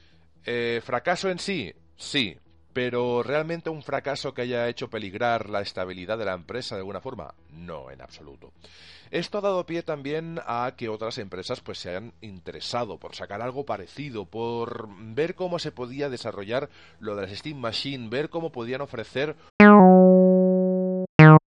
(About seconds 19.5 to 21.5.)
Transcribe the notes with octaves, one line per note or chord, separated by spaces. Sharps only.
G#3
F#3
D#3